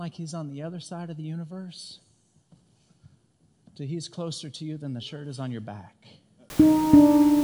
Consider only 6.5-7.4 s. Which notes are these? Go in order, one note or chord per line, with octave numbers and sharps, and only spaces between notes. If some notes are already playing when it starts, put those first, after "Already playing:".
D#4
D4